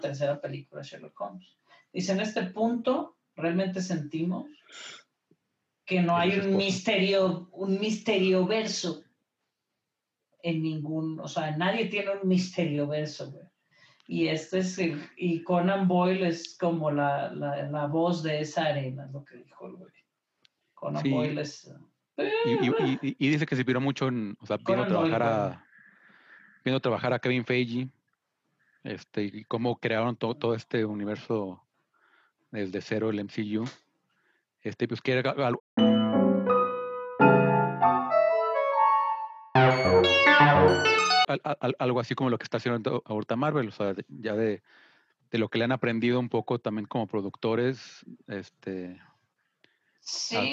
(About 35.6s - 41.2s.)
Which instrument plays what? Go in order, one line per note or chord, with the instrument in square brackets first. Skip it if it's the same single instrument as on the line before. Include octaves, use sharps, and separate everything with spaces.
[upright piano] A2 B3 F#7
G3 C4 C#4
B4 D#6
C#3 E3 G3 A5 F6 D#7
F5 G5 A5 C#6 D#6
[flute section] D#5 [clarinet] E5
[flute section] A4 B5
[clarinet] C#5 [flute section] D#5
[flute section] A5 A#5 [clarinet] C#6
[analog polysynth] C3
C#7
F#2
C#5
D4
D3
F#2
F#6
A4
D#6
F#5